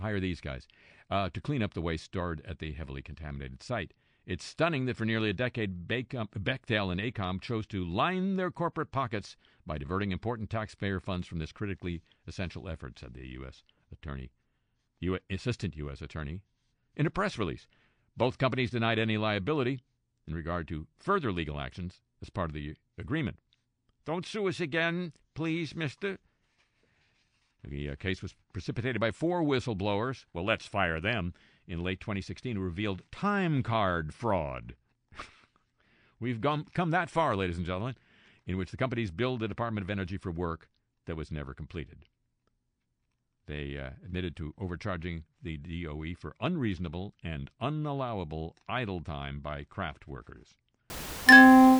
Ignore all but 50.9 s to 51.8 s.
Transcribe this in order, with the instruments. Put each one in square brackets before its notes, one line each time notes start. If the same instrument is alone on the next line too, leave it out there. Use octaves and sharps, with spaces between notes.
[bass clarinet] C4 [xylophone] G#6 A6